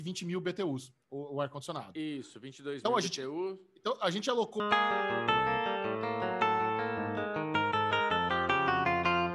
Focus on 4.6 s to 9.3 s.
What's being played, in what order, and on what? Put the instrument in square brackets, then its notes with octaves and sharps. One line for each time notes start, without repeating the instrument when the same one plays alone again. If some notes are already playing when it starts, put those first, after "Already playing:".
Already playing: [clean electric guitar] G#3
A#3 G#4
G3
A#2
C2 A4
A#3
G3
A2
A#3
F#3
A2 A4
A2
A#3
G#2
G#3
D#3
G#2 A#4
G#2 A4
G#3 A#4
F2 A4
F3 G4
C#3 G4
F2 F#4
F2 F4
F3 F4